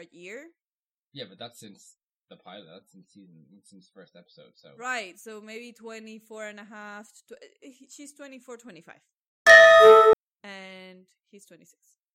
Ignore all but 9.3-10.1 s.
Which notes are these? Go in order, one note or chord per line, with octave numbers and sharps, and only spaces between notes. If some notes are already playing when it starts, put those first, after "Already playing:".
E5 D#6 A6 A#6
A4